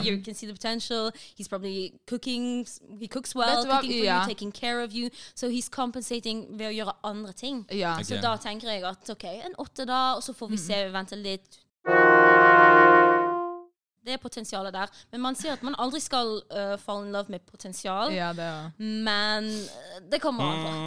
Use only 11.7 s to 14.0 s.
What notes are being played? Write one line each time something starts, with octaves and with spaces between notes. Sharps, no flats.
D#3 F3 F4 F#4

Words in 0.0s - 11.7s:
you can see the potential. He's probably cooking, he cooks well, cooking for you, taking care of you. So he's compensating ved å gjøre andre ting. Ja. Ok. Så da tenker jeg at ok, en åtte da, og så får vi se, vente litt.